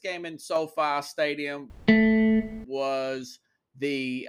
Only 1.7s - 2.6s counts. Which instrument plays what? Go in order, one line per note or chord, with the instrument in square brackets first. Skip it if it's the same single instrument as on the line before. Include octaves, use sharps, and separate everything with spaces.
[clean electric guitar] A3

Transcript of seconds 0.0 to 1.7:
game in SoFi Stadium